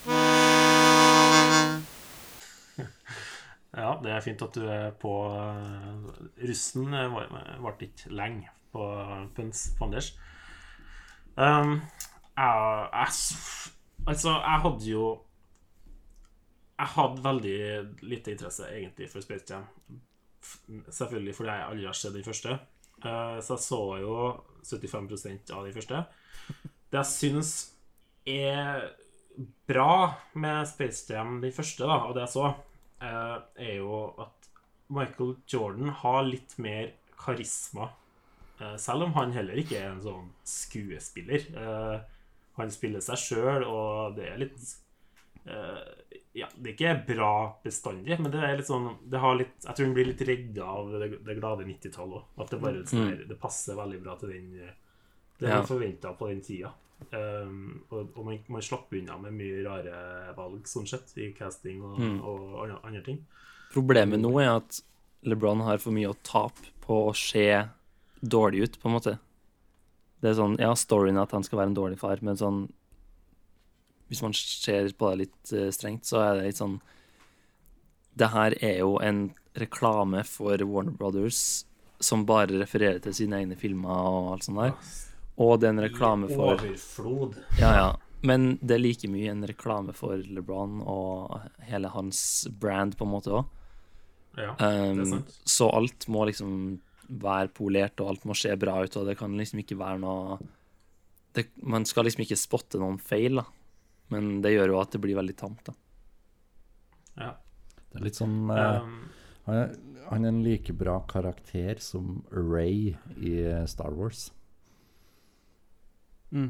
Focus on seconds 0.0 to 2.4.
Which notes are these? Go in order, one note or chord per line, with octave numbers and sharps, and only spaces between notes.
D#3 B3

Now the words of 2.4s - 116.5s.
Ja, det er fint at du er på eh, Russen var- varte ikke lenge på Pøns Fanders. Um, jeg, jeg, altså, jeg hadde jo Jeg hadde veldig lite interesse egentlig for Space Jam. Selvfølgelig fordi jeg aldri har sett den første. Eh, så jeg så jo 75% av den første. Det jeg syns er bra med Space Jam, den første, da, og det jeg så, eh, er jo at Michael Jordan har litt mer karisma. Eh, selv om han heller ikke er en sånn skuespiller. Han spiller seg sjøl, og det er litt Ja, det er ikke bra bestandig, men det er litt sånn det har litt, Jeg tror den blir litt redda av det, det glade 90-tallet òg. At det bare sånn her, det passer veldig bra til den Det Det Ja. man forventa på den tida. Um, og og man, man slapp unna med mye rare valg, sånn sett, i casting og, og andre, andre ting. Problemet nå er at LeBron har for mye å tape på å se dårlig ut, på en måte. Det er sånn, ja, storyen er at han skal være en dårlig far, men sånn Hvis man ser på det litt eh, strengt, så er det litt sånn Det her er jo en reklame for Warner Brothers som bare refererer til sine egne filmer og alt sånt der. Og det er en reklame for Overflod. ja, ja. Men det er like mye en reklame for LeBron og hele hans brand, på en måte òg. Ja, Um, så alt må liksom være polert, og alt må se bra ut, og det kan liksom ikke være noe det, Man skal liksom ikke spotte noen feil, da. Men det gjør jo at det blir veldig tamt, da. Ja. det er litt sånn eh, Um, han, er, han er en like bra karakter som Ray i Star Wars. Mm.